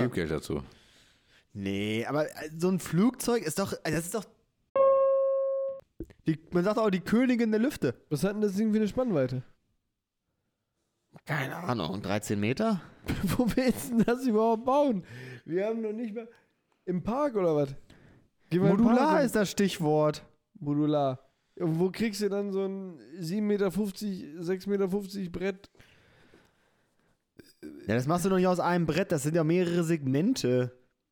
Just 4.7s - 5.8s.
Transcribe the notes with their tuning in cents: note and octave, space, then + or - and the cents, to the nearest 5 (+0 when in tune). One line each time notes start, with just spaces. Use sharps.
C#5 -45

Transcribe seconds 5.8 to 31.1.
die, man sagt auch die Königin der Lüfte. Was hat denn das Ding für eine Spannweite? Keine Ahnung, 13 Meter? Wo willst du denn das überhaupt bauen? Wir haben noch nicht mal. Im Park oder was? Modular ist das Stichwort. Modular. Und wo kriegst du dann so ein 7,50 Meter, 6,50 Meter Brett? Ja, das machst du doch nicht aus einem Brett, das sind ja mehrere Segmente.